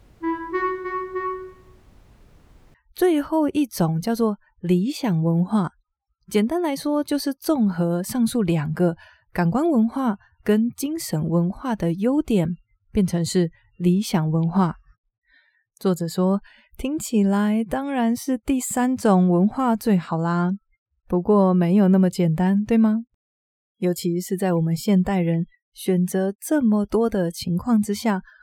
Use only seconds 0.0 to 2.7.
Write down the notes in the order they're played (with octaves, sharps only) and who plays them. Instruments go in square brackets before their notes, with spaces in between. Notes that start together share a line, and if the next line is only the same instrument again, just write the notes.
[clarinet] E4
F#4
F#4
F#4